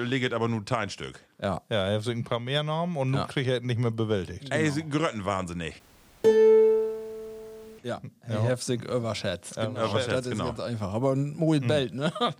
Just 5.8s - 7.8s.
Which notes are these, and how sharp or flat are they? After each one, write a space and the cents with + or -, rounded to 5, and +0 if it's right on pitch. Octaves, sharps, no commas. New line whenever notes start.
A3 +0 A4 +0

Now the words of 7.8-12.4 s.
Ja, hey, heftig überschätzt. Genau. überschätzt, das ist genau. ganz einfach. Aber ein Moet Belt, ne?